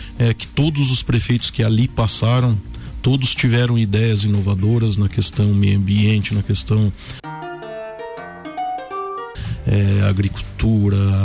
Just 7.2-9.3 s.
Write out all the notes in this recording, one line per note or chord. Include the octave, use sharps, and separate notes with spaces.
D#3
F4
A3
A#4
F2
D#4
F#5
C5
G4
A#4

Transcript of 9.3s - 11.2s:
é, agricultura,